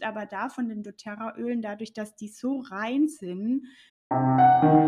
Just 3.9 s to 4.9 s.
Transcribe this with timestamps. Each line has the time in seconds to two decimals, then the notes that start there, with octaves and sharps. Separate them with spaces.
4.11 C3
4.38 F#5
4.62 D#3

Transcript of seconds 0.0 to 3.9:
Aber da von den doTERRA-Ölen, dadurch, dass die so rein sind,